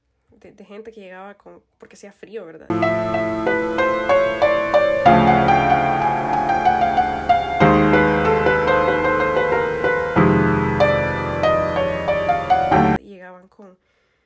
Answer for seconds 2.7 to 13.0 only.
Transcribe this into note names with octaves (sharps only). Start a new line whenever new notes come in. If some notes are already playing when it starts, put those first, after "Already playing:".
Already playing: A2 F3 A3
E5
E5
B4
C5
C#5
D5
D5
D2 C#3 F3 A3 F5
F#5
G5
F#5
G#5
G#5
G5
F#5
F5
F#5
F5
D#2 D#3 G#3 C5
B4
A4
B4
C5
B4
C5
C5
B4
A#4
B4
F2 C3 D#3 G#3
D5
D#5
C#5
D5
F5
F#5
D#2 D3 F#3 A3 G5